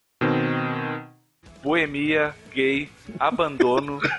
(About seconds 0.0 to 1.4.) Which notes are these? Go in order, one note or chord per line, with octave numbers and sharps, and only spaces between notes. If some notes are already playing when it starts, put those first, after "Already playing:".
B2 D#3 C4